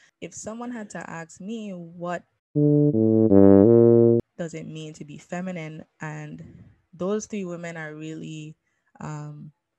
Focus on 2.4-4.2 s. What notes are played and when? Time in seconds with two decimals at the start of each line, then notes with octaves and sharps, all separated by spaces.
2.56 D3
2.93 A2
3.30 G2
3.66 A#2